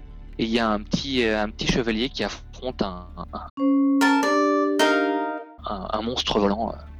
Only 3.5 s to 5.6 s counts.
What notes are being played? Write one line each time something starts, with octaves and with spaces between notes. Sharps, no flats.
C#4 C5
A#4 A5
D4 G4 D5
D#4 A#4 F5